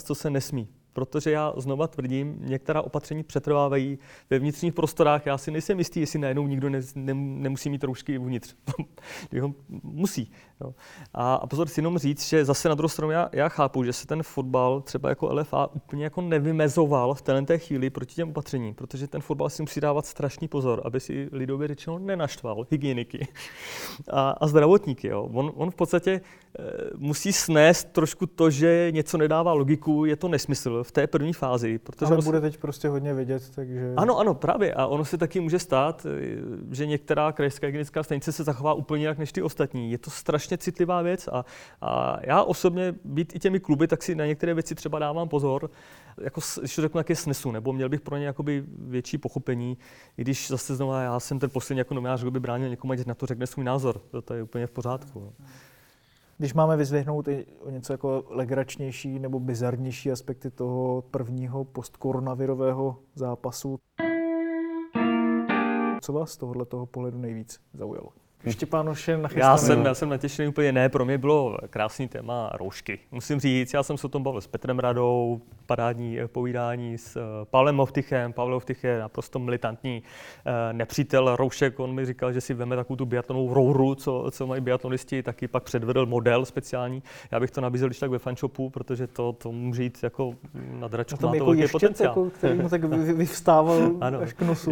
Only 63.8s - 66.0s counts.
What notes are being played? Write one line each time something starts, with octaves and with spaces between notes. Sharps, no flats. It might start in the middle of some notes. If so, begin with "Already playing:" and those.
E4
A#3 E4 F4 A#4
G#3 A#3 D4 G4 G#4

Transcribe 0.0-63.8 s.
co se nesmí protože já znova tvrdím, některá opatření přetrvávají ve vnitřních prostorách. Já si nejsem jistý, jestli najednou nikdo ne, ne, nemusí mít roušky uvnitř. musí. Jo. A, a pozor, si jenom říct, že zase na druhou stranu já, já chápu, že se ten fotbal třeba jako LFA úplně jako nevymezoval v té chvíli proti těm opatřením, protože ten fotbal si musí dávat strašný pozor, aby si lidově řečeno nenaštval hygieniky a, a zdravotníky. Jo. On, on v podstatě e, musí snést trošku to, že něco nedává logiku, je to nesmysl v té první fázi. Protože Ale bude teď prostě hodně vidět, takže... Ano, ano, právě. A ono se taky může stát, že některá krajská hygienická stanice se zachová úplně jinak než ty ostatní. Je to strašně citlivá věc a, a já osobně být i těmi kluby, tak si na některé věci třeba dávám pozor, jako, když to řeknu, jaké snesu, nebo měl bych pro ně jakoby větší pochopení, i když zase znovu já jsem ten poslední jako novinář, kdo by bránil někomu, ať na to řekne svůj názor. To, to je úplně v pořádku. No. Když máme vyzvihnout i o něco jako legračnější nebo bizarnější aspekty toho prvního postkoronavirového zápasu,